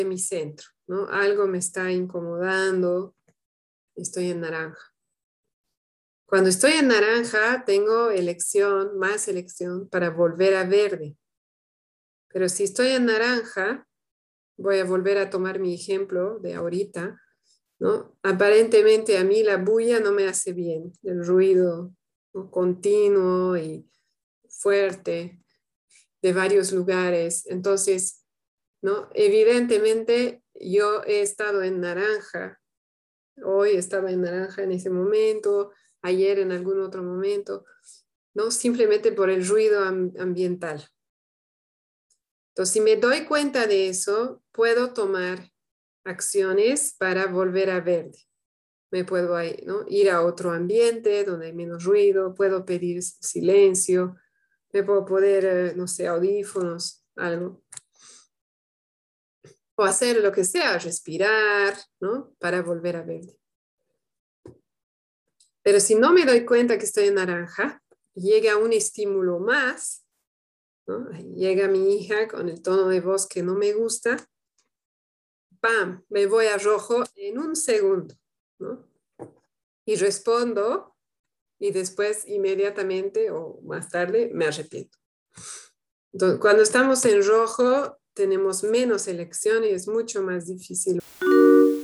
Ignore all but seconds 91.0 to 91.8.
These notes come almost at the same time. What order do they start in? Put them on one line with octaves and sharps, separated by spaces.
F#4 D4 A#4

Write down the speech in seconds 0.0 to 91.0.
en mi centro, algo me está incomodando, estoy en naranja. Cuando estoy en naranja, tengo elección, más elección para volver a verde. Pero si estoy en naranja, voy a volver a tomar mi ejemplo de ahorita, ¿no? Aparentemente a mí la bulla no me hace bien, el ruido continuo y fuerte de varios lugares. Entonces, ¿no? Evidentemente yo he estado en naranja, hoy estaba en naranja en ese momento, ayer en algún otro momento, ¿no? Simplemente por el ruido ambiental. Entonces, si me doy cuenta de eso, puedo tomar acciones para volver a verde. Me puedo ir a otro ambiente donde hay menos ruido, puedo pedir silencio, me puedo poner, eh, no sé, audífonos, algo. O hacer lo que sea, respirar, ¿no? Para volver a verde. Pero si no me doy cuenta que estoy en naranja, llega un estímulo más, Llega mi hija con el tono de voz que no me gusta, ¡pam! Me voy a rojo en un segundo, y respondo y después inmediatamente o más tarde me arrepiento. cuando estamos en rojo, tenemos menos elección y es mucho más difícil